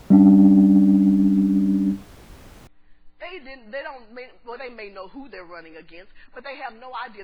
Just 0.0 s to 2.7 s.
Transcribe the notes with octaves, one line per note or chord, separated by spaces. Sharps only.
G3 C#4 D4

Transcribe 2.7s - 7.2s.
they didn't. They don't. Well, they may know who they're running against, but they have no idea.